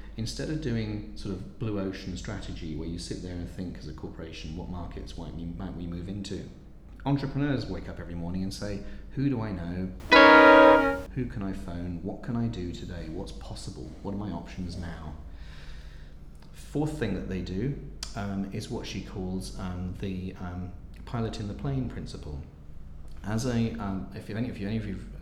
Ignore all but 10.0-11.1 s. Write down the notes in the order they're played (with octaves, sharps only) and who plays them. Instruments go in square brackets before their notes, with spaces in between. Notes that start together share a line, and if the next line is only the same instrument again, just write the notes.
[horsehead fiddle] C#4 A#4 [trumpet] D#4 [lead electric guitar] B4 C#5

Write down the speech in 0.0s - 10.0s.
instead of doing sort of blue ocean strategy where you sit there and think as a corporation what markets might we, might we move into, entrepreneurs wake up every morning and say, who do I know?